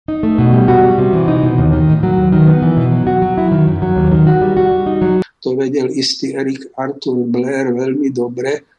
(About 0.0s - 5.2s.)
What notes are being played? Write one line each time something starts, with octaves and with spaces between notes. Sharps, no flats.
D#4
A3
B2
G3
F#4
G3
C3
E3
D#4
B2
D#2
D#3
A2
F#3
D#2
D#3
B3
E3
B2
F#3
F#4
F#3
E4
D#3
F#2
F#3
D#2
D#3
F#4
G3
F#4
G3
D#4
F#3